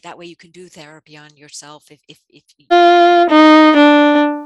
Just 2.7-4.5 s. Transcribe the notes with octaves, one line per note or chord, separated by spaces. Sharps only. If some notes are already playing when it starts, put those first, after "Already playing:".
Already playing: F4
D#4
D4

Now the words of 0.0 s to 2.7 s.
That way you can do therapy on yourself if, if, if